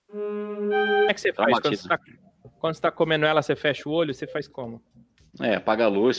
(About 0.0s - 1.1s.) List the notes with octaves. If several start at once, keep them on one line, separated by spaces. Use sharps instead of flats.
G#3
G#4 G5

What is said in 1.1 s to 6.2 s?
é que você faz? Quando você, tá, quando você tá comendo ela, você fecha o olho, você faz como? É, apaga a luz,